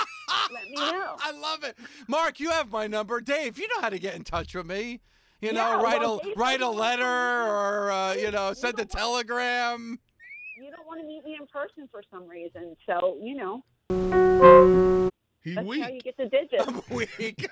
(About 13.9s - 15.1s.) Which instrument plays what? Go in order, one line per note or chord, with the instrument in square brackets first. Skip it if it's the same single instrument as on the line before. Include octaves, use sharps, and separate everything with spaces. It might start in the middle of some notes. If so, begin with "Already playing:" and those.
Already playing: [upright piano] F#3
F#4
[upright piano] F#3 [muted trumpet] C5
[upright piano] F#3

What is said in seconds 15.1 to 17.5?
He that's how you get the digits. I'm weak.